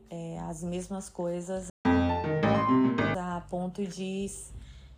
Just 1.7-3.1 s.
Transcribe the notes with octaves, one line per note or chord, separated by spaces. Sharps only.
F2
A5
D#3
A1
C6
C3
A#2
G#1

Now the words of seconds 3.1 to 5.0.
a ponto de